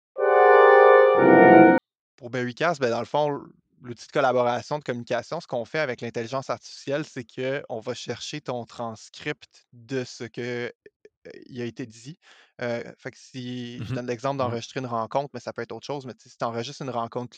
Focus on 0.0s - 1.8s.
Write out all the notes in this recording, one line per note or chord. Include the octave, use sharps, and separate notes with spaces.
G4 G#4 A#4 C5 D5 F#5
F#1 C2 G2 F3 A#4 F#5